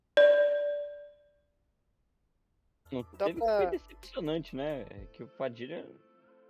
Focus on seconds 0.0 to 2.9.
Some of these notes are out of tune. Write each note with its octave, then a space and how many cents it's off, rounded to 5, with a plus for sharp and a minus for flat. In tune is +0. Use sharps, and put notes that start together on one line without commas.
D5 -10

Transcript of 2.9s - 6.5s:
Não Dá teve pra- foi decepcionante, né? É que o Padilha.